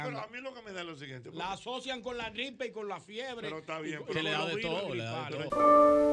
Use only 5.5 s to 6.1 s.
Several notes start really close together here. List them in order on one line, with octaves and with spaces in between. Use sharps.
D5 D4 A4